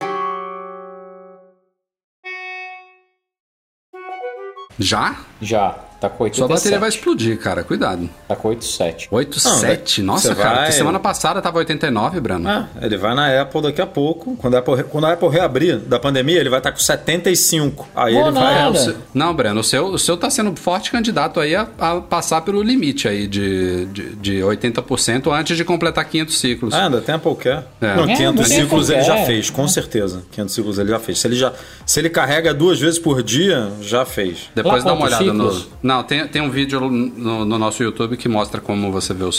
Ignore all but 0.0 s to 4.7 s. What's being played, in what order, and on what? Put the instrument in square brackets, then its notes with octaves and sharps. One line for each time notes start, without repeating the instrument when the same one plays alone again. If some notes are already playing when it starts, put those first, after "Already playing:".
[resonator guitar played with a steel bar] F#3 G4
[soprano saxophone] F#4
[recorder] F#4
F#5
B4
G4
C#6